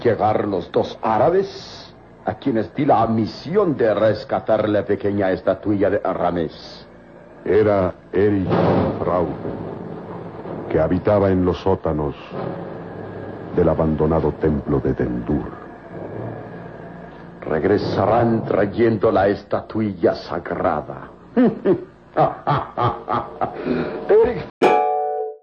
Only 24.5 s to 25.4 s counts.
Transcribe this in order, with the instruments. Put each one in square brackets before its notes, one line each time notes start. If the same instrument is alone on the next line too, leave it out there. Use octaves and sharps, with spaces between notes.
[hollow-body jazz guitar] A4 B4 D5 F#5 G#5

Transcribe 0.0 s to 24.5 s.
llegar los dos árabes a quienes di la misión de rescatar la pequeña estatuilla de Arames. Era Erich von Frauchen, que habitaba en los sótanos del abandonado templo de Dendur. Regresarán trayendo la estatuilla sagrada. Erich